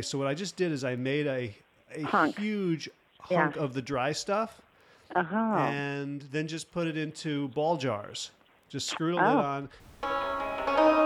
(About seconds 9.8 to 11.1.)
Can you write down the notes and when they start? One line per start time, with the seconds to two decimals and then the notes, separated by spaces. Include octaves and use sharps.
10.03 E3 C#4
10.21 C3
10.40 G#3
10.58 C3
10.67 C#4
10.77 E3 D#4